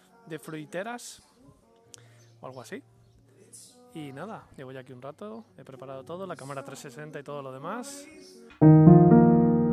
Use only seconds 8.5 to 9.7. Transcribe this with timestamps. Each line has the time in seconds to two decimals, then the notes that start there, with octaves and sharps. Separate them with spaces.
8.61 D#3 D#4
8.86 F3 F4
9.11 A#3 A#4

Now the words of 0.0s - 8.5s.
de Fruiteras o algo así. Y nada, llevo ya aquí un rato, he preparado todo, la cámara 360 y todo lo demás.